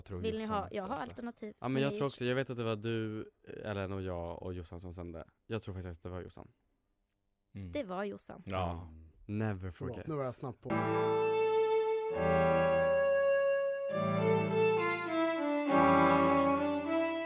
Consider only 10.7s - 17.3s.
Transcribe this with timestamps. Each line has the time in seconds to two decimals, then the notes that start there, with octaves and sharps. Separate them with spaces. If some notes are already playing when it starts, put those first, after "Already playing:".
Already playing: A2 E3 G3
10.79 A4
12.12 E2 E3 G3 C#5
13.90 A2 E3 G3 D5
14.19 A4
14.49 A4
14.79 F4
15.08 E4
15.38 D4
15.68 F2 E3 G3 C#4
16.57 D4
16.86 E4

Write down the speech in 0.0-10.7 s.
tror Vill ni ha, jag har alternativ. Ja men jag tror också, jag vet att det var du, Ellen och jag och Jossan som sände Jag tror faktiskt att det var Jossan Mm. Det var Jossan. Ja. Never Förlåt, forget nu var jag snabb på